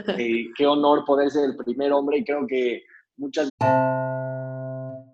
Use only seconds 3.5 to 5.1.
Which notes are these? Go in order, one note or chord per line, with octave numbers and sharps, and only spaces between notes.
C3 A5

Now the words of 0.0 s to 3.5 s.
eh, qué honor poder ser el primer hombre y creo que muchas